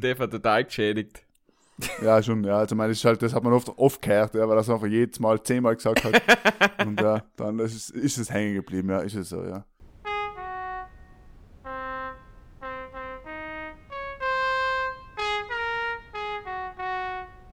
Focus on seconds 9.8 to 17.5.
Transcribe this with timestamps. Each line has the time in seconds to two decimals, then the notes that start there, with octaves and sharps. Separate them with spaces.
10.05 G#4
10.37 F#4
11.65 C4
12.62 C4
12.93 C4
13.25 D#4
13.90 C#5
14.21 C5
15.17 G#4
15.50 A#4
16.14 G#4
16.46 F#4
16.78 F#4